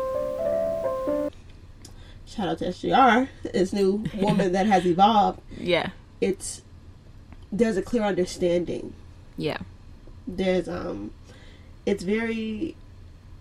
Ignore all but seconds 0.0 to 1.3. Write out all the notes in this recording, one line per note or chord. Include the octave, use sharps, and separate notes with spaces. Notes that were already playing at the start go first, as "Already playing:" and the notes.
Already playing: C5
D5
E5
D5
E5
C5
D4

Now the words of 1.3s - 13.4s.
Shout out to SGR, this new woman that has evolved. Yeah, it's there's a clear understanding. Yeah there's um it's very